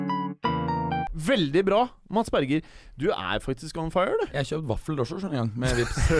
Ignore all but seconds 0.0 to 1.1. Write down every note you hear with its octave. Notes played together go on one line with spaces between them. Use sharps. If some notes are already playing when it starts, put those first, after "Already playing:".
Already playing: D3 F#3 C#4
B5
E2 C#3 E3 A#3 B5
A#5
G5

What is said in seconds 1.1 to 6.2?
Veldig bra, Mats Berger. Du er faktisk on fire, du. Jeg har kjøpt vafler også, en gang, med Vips.